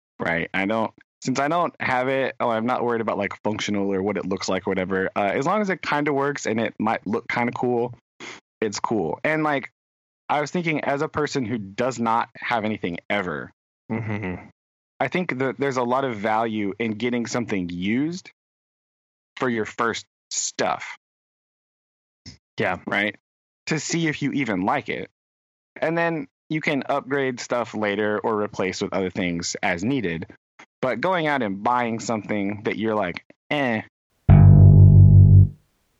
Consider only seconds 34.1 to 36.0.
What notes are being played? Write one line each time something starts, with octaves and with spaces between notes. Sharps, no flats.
G1 F#2